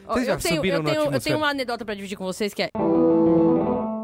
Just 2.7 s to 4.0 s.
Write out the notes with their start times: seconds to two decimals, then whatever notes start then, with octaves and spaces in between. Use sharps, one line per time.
2.75 A3
2.79 E3 G3
2.95 B3
3.10 A3
3.26 F3
3.38 A3
3.48 B3
3.56 G3
3.61 A3
3.67 B3
3.72 A3